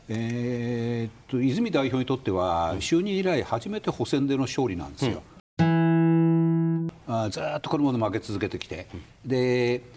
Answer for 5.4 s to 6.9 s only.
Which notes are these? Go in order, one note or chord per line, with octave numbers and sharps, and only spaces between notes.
E3